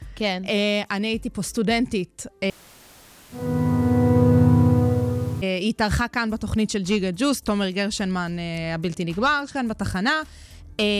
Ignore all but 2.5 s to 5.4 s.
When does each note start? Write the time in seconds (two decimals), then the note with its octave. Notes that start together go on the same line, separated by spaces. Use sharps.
3.32 F2 G#2 B2 D#3 B3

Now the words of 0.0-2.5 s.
כן. Uh, אני הייתי פה סטודנטית, uh,